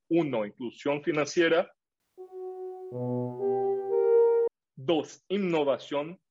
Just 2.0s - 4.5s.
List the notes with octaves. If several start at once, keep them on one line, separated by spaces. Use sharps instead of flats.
F#4
B2
G4
A#4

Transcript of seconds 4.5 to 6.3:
Dos, innovación.